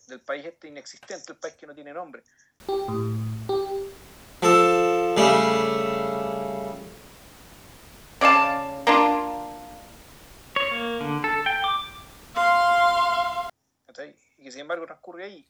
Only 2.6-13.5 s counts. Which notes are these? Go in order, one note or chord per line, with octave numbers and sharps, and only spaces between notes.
G4
A2
G4
F3 A4
C#3 G3 A3
C#3 D5 F5 A5
A#3 D4 F4
C#5
A#3
D3
A4
G5
D6
F5 C6